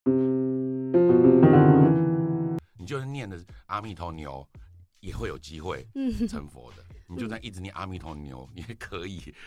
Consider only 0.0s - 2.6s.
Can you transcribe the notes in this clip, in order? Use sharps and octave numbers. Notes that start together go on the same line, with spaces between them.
C3
F3
B2
C3
D#3
D3
C#3
E3